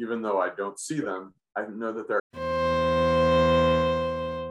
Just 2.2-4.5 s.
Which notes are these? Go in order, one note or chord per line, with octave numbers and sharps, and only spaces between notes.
E2 C5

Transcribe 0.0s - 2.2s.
Even though I don't see them, I know that there